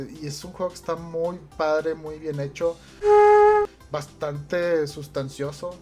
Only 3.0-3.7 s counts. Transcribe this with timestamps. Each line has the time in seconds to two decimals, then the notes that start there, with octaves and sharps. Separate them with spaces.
3.02 G#4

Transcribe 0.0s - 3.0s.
y es un juego que está muy padre, muy bien hecho,